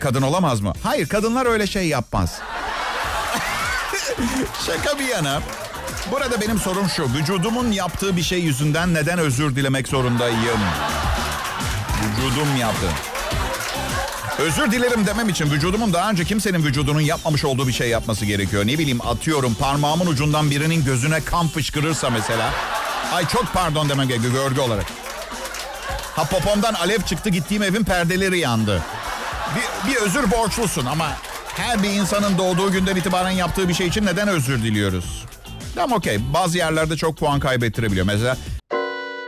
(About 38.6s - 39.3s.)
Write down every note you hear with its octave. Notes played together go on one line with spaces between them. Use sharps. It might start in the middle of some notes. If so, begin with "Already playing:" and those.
C#4 F#4 A#4 B4 D5 F5